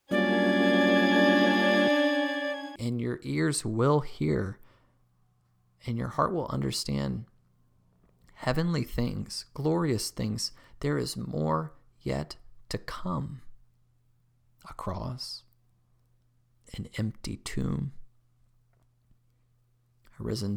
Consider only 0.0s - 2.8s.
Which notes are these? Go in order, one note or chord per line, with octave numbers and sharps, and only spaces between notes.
F#2 G3 A#3 C#4 D4 F4 D5 G#6